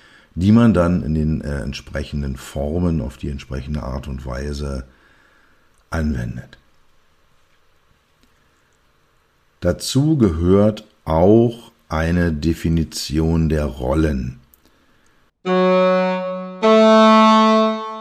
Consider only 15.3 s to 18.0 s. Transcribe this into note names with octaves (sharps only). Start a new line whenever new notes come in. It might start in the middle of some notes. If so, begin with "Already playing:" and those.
F#3
A3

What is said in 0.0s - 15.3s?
die man dann in den äh, entsprechenden Formen auf die entsprechende Art und Weise anwendet. Dazu gehört auch eine Definition der Rollen.